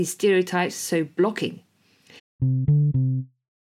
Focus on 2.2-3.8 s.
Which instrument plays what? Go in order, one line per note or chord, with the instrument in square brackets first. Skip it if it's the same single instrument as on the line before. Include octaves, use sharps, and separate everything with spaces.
[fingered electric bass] C3
D3
C3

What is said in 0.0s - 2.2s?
these stereotypes so blocking.